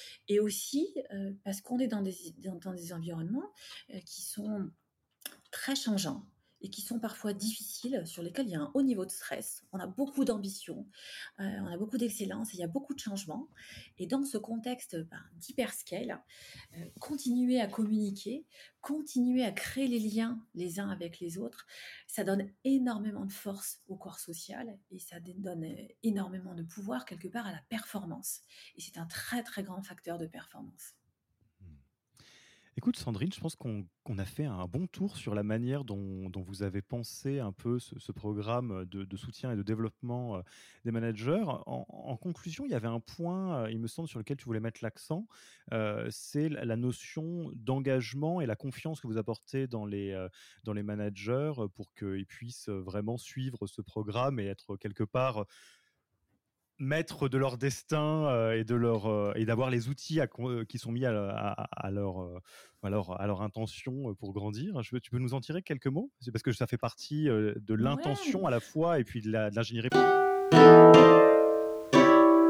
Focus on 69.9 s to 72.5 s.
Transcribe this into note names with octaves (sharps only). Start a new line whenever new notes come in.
G4 F#5
E3 B3 D#4 A4
C5 D5 D#5 F5
E4 G4 C#5 D5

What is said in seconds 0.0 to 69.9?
et aussi euh, parce qu'on est dans des dans des environnements qui sont très changeants et qui sont parfois difficiles, sur lesquels il y a un haut niveau de stress. On a beaucoup d'ambition, euh, on a beaucoup d'excellence, il y a beaucoup de changements. Et dans ce contexte ben, d'hyperscale, euh, continuer à communiquer, continuer à créer les liens les uns avec les autres, ça donne énormément de force au corps social et ça donne énormément de pouvoir quelque part à la performance. Et c'est un très très grand facteur de performance. Écoute, Sandrine, je pense qu'on a fait un bon tour sur la manière dont, vous avez pensé un peu ce, programme de, soutien et de développement euh, des managers. En, conclusion, il y avait un point, euh, il me semble, sur lequel tu voulais mettre l'accent, euh, c'est la notion d'engagement et la confiance que vous apportez dans les, dans les managers pour qu'ils puissent vraiment suivre ce programme et être quelque part maîtres de leur destin euh, et de leur euh, et d'avoir les outils euh, qui sont mis à, à, leur, à, leur, à leur intention pour grandir. Je, tu peux nous en tirer quelques mots? C'est parce que ça fait partie de l'intention à la fois et puis de l'ingénierie